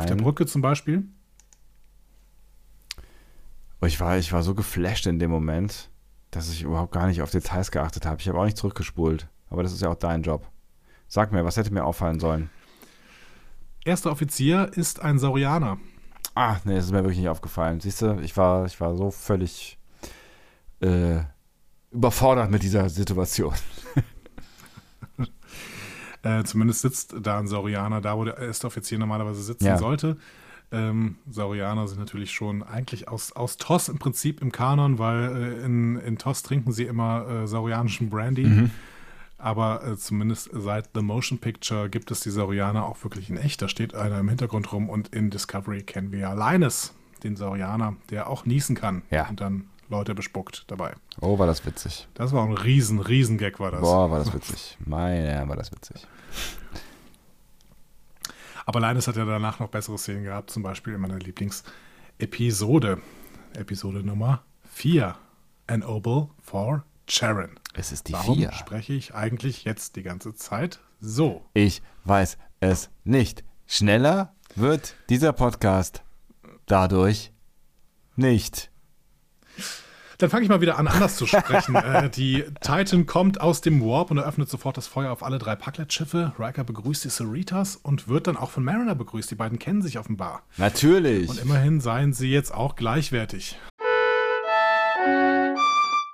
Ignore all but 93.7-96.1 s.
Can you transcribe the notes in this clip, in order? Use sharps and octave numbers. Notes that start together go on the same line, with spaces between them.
A4 B4
E5 A5
C#4 F#4
D6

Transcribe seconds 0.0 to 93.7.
auf der Brücke zum Beispiel. Oh, ich, war, ich war so geflasht in dem Moment, dass ich überhaupt gar nicht auf Details geachtet habe. Ich habe auch nicht zurückgespult. Aber das ist ja auch dein Job. Sag mir, was hätte mir auffallen sollen? Erster Offizier ist ein Saurianer. Ah, nee, das ist mir wirklich nicht aufgefallen. Siehst du, ich war, ich war so völlig äh, überfordert mit dieser Situation. Äh, zumindest sitzt da ein Saurianer, da wo der erste Offizier normalerweise sitzen Ja. sollte. Ähm, Saurianer sind natürlich schon eigentlich aus, aus TOS im Prinzip im Kanon, weil äh, in, in TOS trinken sie immer äh, saurianischen Brandy. Aber äh, zumindest seit The Motion Picture gibt es die Saurianer auch wirklich in echt. Da steht einer im Hintergrund rum und in Discovery kennen wir ja Linus, den Saurianer, der auch niesen kann Ja. und dann Leute bespuckt dabei. Oh, war das witzig. Das war ein riesen, riesen Gag war das. Boah, war das witzig. Meine, war das witzig. Aber Linus hat ja danach noch bessere Szenen gehabt, zum Beispiel in meiner Lieblingsepisode. Episode Nummer 4. An Oval for Sharon. Es ist die Warum vier. spreche ich eigentlich jetzt die ganze Zeit so? Ich weiß es nicht. Schneller wird dieser Podcast dadurch nicht. dann fange ich mal wieder an, anders zu sprechen. äh, die Titan kommt aus dem Warp und eröffnet sofort das Feuer auf alle drei Packlet-Schiffe. Riker begrüßt die Cerritas und wird dann auch von Mariner begrüßt. Die beiden kennen sich offenbar. Natürlich. Und immerhin seien sie jetzt auch gleichwertig.